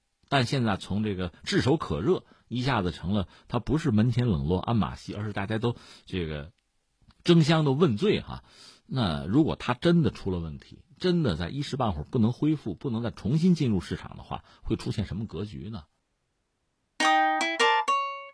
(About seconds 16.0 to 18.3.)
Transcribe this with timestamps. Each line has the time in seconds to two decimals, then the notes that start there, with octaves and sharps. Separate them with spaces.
17.00 D#4 G5 D#6
17.41 E4
17.59 A#4 C5 D5 A5
17.88 C#5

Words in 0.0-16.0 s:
但现在从这个炙手可热，一下子成了它不是门前冷落鞍马稀，而是大家都这个争相的问罪哈。那如果它真的出了问题，真的在一时半会儿不能恢复，不能再重新进入市场的话，会出现什么格局呢？